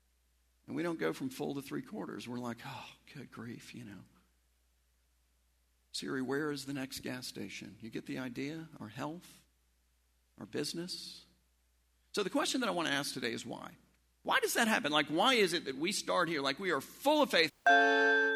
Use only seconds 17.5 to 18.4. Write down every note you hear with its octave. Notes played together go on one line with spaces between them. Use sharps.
C#4 A4 F5 G6